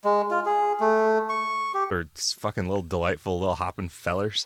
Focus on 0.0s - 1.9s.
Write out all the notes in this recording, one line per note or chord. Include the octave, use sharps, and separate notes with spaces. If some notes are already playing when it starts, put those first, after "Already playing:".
G#3
F4
G#4
A3
C#6
G4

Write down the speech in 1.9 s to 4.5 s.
are fucking little delightful little hopping fellers.